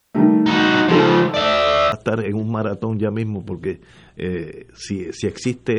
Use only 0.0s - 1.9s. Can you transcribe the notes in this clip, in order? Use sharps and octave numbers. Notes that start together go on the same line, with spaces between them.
D#3 G3 A3
D#4 F#4
C#2 F3 D#4 G4 A4
D5 E5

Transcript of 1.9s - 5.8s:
a estar en un maratón ya mismo, porque eh, si, si existe